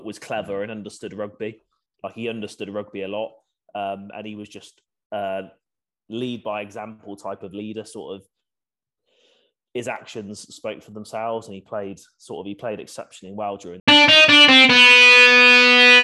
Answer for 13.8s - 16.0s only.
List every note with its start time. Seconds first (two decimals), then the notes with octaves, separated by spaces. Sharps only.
13.88 D4
14.08 D#4
14.29 D4
14.48 C4
14.69 B3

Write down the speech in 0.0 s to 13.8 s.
was clever mm. and understood rugby. Like he understood rugby a lot. Um, and he was just uh, lead by example type of leader, sort of his actions spoke for themselves and he played sort of he played exceptionally well during